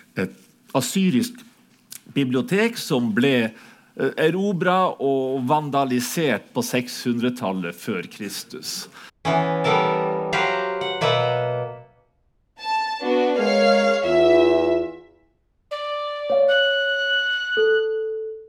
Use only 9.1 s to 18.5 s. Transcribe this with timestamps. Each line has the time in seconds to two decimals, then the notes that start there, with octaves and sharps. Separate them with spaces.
9.25 E3 B3 C#4
9.64 G3 B3 A4 A#4 A5
10.33 F#3 G4 B4 C5 F5 A#5
10.81 F#5
11.01 B2 A#3 B4 E5 F#5
12.58 A5
13.01 B3 D4 F#4
13.37 G#3 A#4 C#5 F5
14.05 E2 F4 E5
15.71 D5
16.30 C#5 F5
16.48 F#6
17.57 A4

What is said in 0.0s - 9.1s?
Et asyrisk bibliotek som ble eh, erobra og vandalisert på 600-tallet før Kristus.